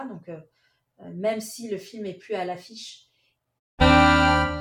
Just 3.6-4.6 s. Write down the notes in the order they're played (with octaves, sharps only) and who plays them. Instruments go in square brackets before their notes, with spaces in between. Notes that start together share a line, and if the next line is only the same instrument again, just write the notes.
[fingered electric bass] D#2 [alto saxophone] C4 [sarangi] D4 [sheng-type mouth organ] G5 B5 F6